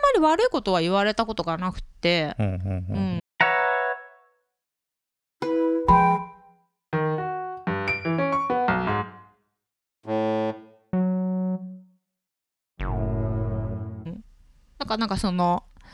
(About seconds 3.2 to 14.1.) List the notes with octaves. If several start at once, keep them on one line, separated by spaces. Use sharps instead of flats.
B4 C#5 E5 F#5 A#5
E4 B4
F3 G#3 G5 B5
D#3
F#4
G2
D7
E3
C#4
C#6
B3
B1
G#2
A2
F#3
F#1 F#2 A2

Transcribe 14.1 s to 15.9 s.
ん。だからなんかその